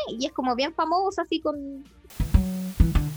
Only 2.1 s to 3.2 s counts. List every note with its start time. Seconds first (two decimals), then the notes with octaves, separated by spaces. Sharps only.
2.20 E3
2.34 F#3
2.80 E3
2.95 D3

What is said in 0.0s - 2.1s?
y es como bien famosa, así con